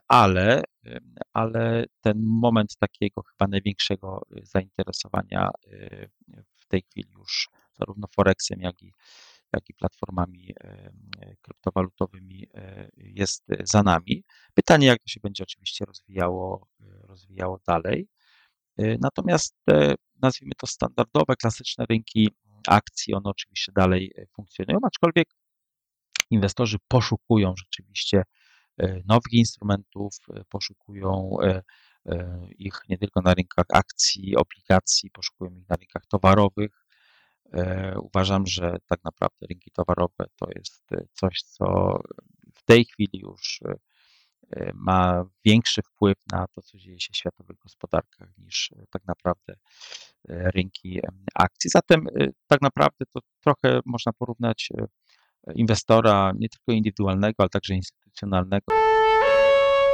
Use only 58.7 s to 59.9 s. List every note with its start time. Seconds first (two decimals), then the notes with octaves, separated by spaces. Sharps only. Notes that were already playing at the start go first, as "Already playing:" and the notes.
Already playing: A4
59.22 C#5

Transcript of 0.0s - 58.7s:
ale, e, ale ten moment takiego chyba największego zainteresowania w tej chwili już zarówno Forexem, jak i, jak i platformami kryptowalutowymi jest za nami. Pytanie, jak to się będzie oczywiście rozwijało, rozwijało dalej. Natomiast nazwijmy to standardowe, klasyczne rynki akcji, one oczywiście dalej funkcjonują, aczkolwiek inwestorzy poszukują rzeczywiście e, nowych instrumentów, e, poszukują e, ich nie tylko na rynkach akcji, obligacji, poszukują ich na rynkach towarowych. Uważam, że tak naprawdę rynki towarowe to jest coś, co w tej chwili już ma większy wpływ na to, co dzieje się w światowych gospodarkach, niż tak naprawdę rynki akcji. Zatem tak naprawdę to trochę można porównać inwestora, nie tylko indywidualnego, ale także instytucjonalnego,